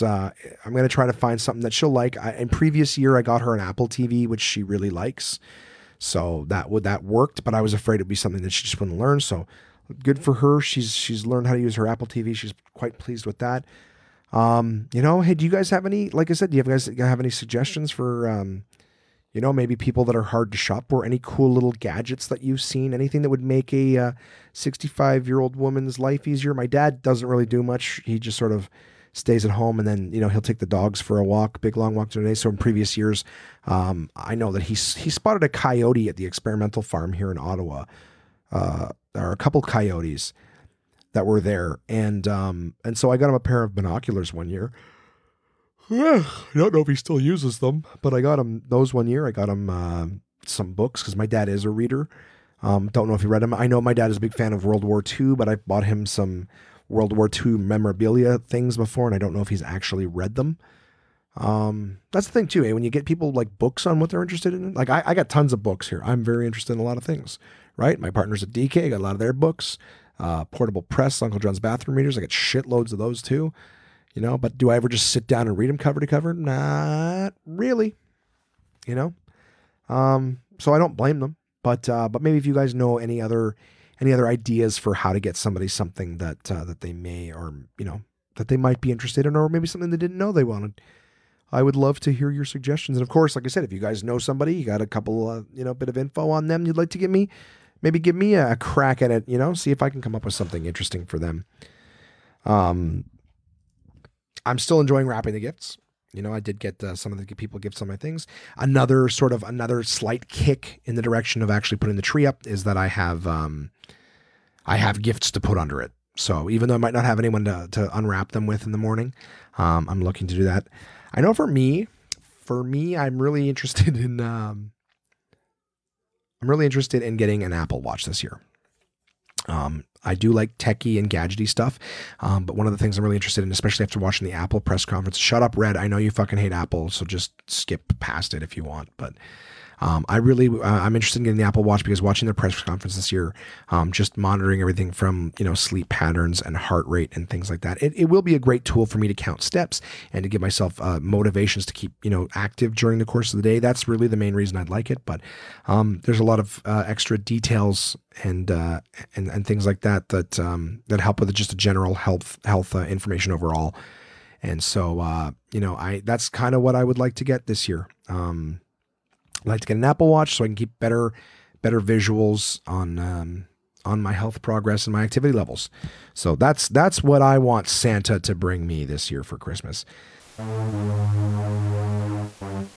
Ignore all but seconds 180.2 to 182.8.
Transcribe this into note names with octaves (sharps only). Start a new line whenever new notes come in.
A2
G#2
G2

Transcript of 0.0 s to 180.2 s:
Uh, I'm gonna try to find something that she'll like. I, in previous year, I got her an Apple TV, which she really likes. So that would that worked, but I was afraid it'd be something that she just wouldn't learn. So good for her. She's she's learned how to use her Apple TV. She's quite pleased with that. Um, you know, hey, do you guys have any? Like I said, do you guys have any suggestions for, um, you know, maybe people that are hard to shop for? Any cool little gadgets that you've seen? Anything that would make a 65 uh, year old woman's life easier? My dad doesn't really do much. He just sort of stays at home and then you know he'll take the dogs for a walk big long walk today so in previous years um, i know that he he spotted a coyote at the experimental farm here in ottawa uh, there are a couple coyotes that were there, and um, and so I got him a pair of binoculars one year. I don't know if he still uses them, but I got him those one year. I got him uh, some books because my dad is a reader. Um, don't know if he read them. I know my dad is a big fan of World War II, but I bought him some World War II memorabilia things before, and I don't know if he's actually read them. Um, that's the thing too. Eh? When you get people like books on what they're interested in, like I, I got tons of books here. I'm very interested in a lot of things. Right, my partners at DK got a lot of their books uh, portable press, Uncle John's bathroom readers. I got shitloads of those too. You know, but do I ever just sit down and read them cover to cover? Not really. You know, um, so I don't blame them. But uh, but maybe if you guys know any other any other ideas for how to get somebody something that uh, that they may or you know that they might be interested in, or maybe something they didn't know they wanted. I would love to hear your suggestions. And of course, like I said, if you guys know somebody, you got a couple, uh, you know, bit of info on them you'd like to give me, maybe give me a crack at it, you know, see if I can come up with something interesting for them. Um, I'm still enjoying wrapping the gifts. You know, I did get uh, some of the people gifts on my things. Another sort of another slight kick in the direction of actually putting the tree up is that I have um, I have gifts to put under it. So even though I might not have anyone to, to unwrap them with in the morning, um, I'm looking to do that. I know for me, for me, I'm really interested in um, I'm really interested in getting an Apple Watch this year. Um, I do like techie and gadgety stuff, um, but one of the things I'm really interested in, especially after watching the Apple press conference, shut up, Red. I know you fucking hate Apple, so just skip past it if you want. But um, I really, uh, I'm interested in getting the Apple Watch because watching their press conference this year, um, just monitoring everything from you know sleep patterns and heart rate and things like that. It, it will be a great tool for me to count steps and to give myself uh, motivations to keep you know active during the course of the day. That's really the main reason I'd like it. But um, there's a lot of uh, extra details and uh, and and things like that that um, that help with just a general health health uh, information overall. And so, uh, you know, I that's kind of what I would like to get this year. Um, I'd like to get an Apple Watch so I can keep better better visuals on um, on my health progress and my activity levels. So that's that's what I want Santa to bring me this year for Christmas.